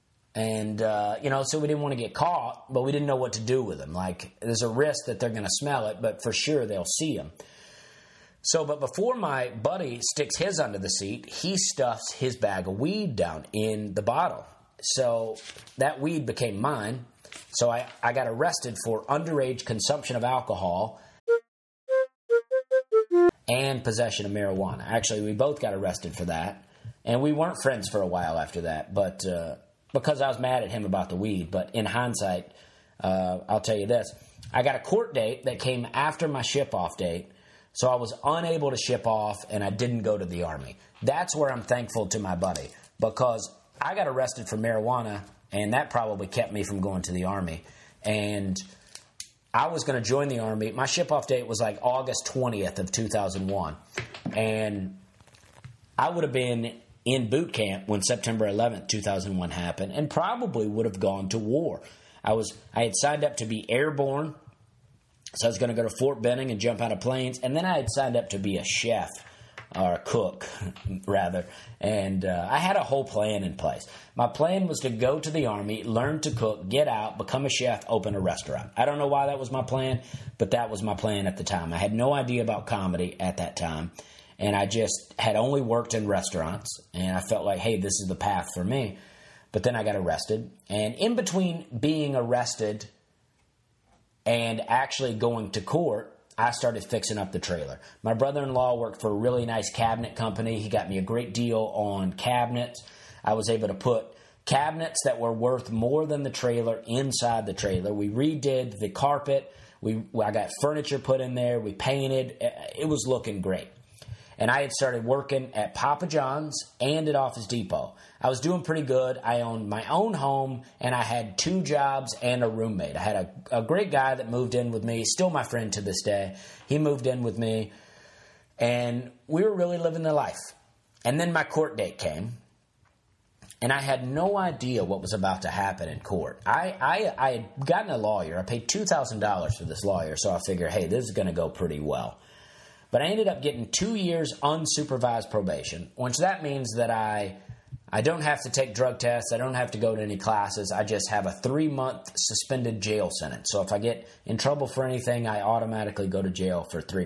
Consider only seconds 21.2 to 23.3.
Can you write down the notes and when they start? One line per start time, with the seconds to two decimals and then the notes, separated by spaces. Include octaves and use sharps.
21.28 A#4
21.89 C5
22.30 A#4
22.51 C5
22.71 C5
22.92 A4
23.11 F4